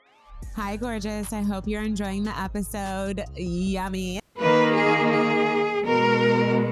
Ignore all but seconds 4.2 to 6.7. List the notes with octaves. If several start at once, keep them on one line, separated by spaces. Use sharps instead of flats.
D#3 A#3 B4
G#4
G#4
B2 G#3 A#4